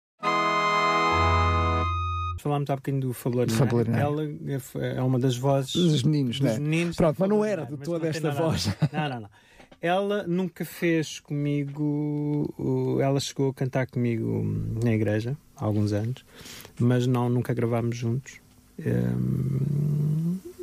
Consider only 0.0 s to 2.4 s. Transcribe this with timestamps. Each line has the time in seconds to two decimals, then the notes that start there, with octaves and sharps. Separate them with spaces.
0.23 E3 G#3 B3 E4 C6 D#6
1.11 F2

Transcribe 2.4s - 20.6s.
falámos há bocadinho do Fabularinário. É? Ela é, é uma das vozes. Dos meninos, dos né? meninos Pronto, mas não era de toda esta voz. Não, não, não. Ela nunca fez comigo. Ela chegou a cantar comigo na igreja há alguns anos, mas não nunca gravámos juntos. Um,